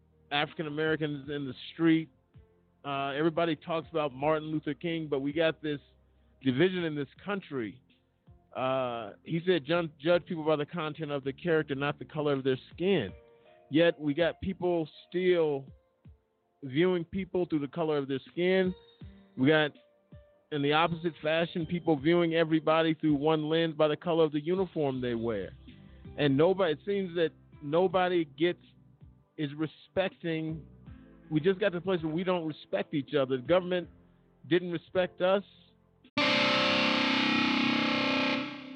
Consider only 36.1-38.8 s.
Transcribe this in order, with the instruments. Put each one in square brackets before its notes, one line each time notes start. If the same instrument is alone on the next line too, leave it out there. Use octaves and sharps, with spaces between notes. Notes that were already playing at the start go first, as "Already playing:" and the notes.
[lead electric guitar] C4 D4